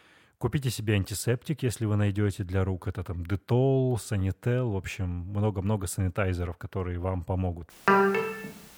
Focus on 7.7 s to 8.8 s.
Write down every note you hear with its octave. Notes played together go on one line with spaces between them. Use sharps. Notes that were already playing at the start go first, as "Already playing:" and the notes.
G3
A4